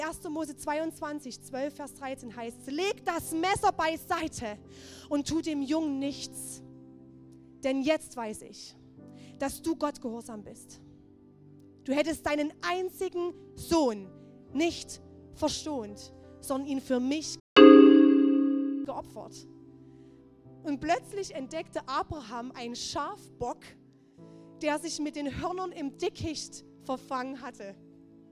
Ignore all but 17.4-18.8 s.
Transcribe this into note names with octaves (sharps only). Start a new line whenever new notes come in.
C#4 D#4 G4 G#4 C5